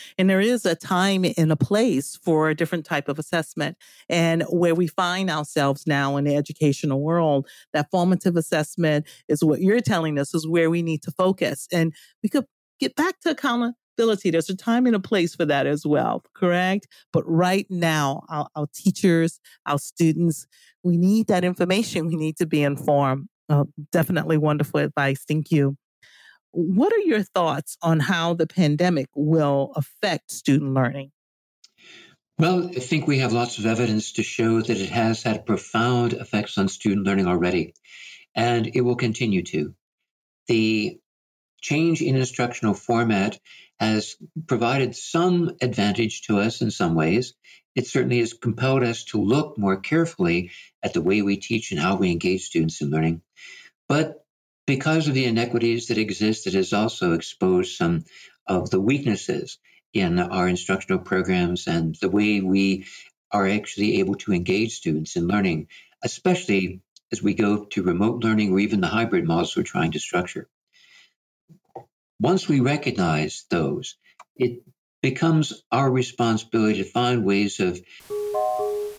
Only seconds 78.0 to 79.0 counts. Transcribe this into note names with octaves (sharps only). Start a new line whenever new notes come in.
G#4
D#5 F#5 C6
G#4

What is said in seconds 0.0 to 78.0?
And there is a time and a place for a different type of assessment. And where we find ourselves now in the educational world, that formative assessment is what you're telling us is where we need to focus. And we could get back to accountability. There's a time and a place for that as well, correct? But right now, our, our teachers, our students, we need that information. We need to be informed. Uh, definitely wonderful advice. Thank you. What are your thoughts on how the pandemic will affect student learning? Well, I think we have lots of evidence to show that it has had profound effects on student learning already, and it will continue to. The change in instructional format has provided some advantage to us in some ways. It certainly has compelled us to look more carefully at the way we teach and how we engage students in learning. But because of the inequities that exist, it has also exposed some of the weaknesses in our instructional programs and the way we are actually able to engage students in learning, especially as we go to remote learning or even the hybrid models we're trying to structure. Once we recognize those, it becomes our responsibility to find ways of,